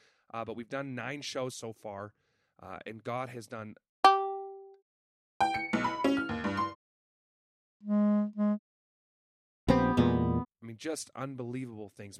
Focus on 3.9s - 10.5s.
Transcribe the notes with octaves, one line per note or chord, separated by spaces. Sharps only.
G4
G5
C#7
B1
B5
C#4
F6
D#2
G2
C6
G#3
G#3
A#1 B3 C4 G4
E2 A#2 G#3 B3